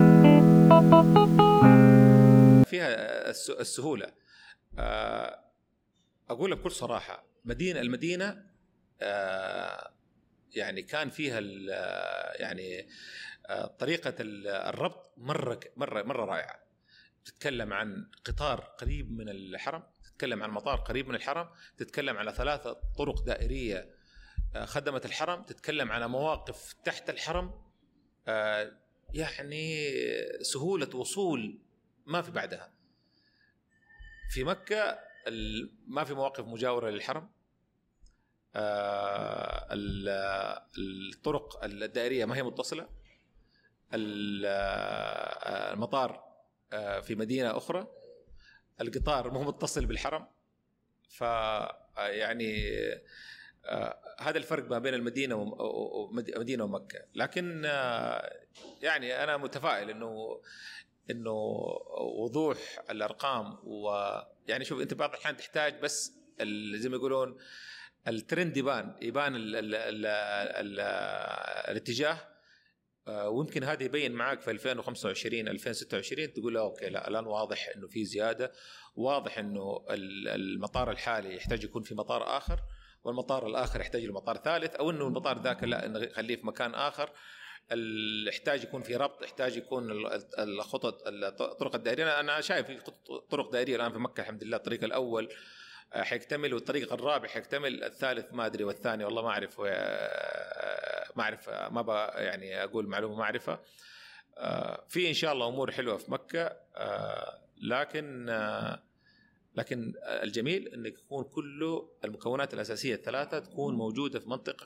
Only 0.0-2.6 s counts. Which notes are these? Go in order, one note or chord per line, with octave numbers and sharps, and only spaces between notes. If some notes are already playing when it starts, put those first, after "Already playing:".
Already playing: E3 G#3 B3
D4
E4
E4
G#4
G#4
C3 G#3 C4